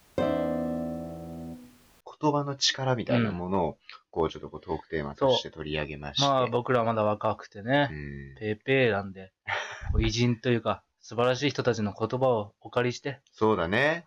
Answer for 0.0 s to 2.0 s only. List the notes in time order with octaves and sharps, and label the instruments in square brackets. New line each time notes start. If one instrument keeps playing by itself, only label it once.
[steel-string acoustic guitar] E2 D5 E5 [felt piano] B3 C#4 D#4 [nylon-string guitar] C5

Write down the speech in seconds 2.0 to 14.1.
言葉の力みたいなものを、こうちょっとこうトークテーマとして取り上げまして。まあ僕らはまだ若くてねう、ん、ペーペーなんで、偉人というか、素晴らしい人たちの言葉をお借りして、そうだね。